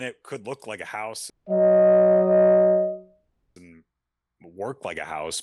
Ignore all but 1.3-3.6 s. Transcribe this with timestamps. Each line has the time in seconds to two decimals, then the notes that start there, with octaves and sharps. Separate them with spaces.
1.50 F#3 D#5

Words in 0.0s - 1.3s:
it could look like a house